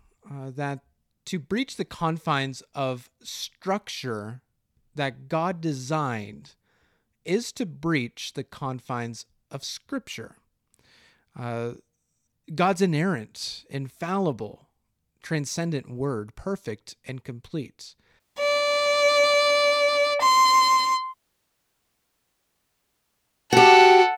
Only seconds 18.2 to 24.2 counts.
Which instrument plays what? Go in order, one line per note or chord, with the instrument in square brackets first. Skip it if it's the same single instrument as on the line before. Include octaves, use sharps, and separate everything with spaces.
[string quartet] D5
C6
[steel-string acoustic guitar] F#4 G4 [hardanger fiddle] A4 F#5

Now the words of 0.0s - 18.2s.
uh, that to breach the confines of structure that God designed is to breach the confines of Scripture. Uh, God's inerrant, infallible, transcendent word, perfect and complete.